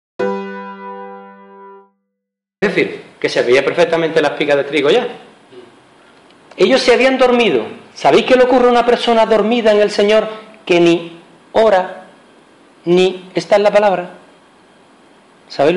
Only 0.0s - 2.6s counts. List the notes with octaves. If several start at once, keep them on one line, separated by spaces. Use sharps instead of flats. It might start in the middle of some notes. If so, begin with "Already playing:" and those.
G3 B4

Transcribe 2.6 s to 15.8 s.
decir, que se veía perfectamente la espiga de trigo ya. Ellos se habían dormido. ¿Sabéis qué le ocurre a una persona dormida en el Señor que ni ora ni está en la palabra? ¿Sabéis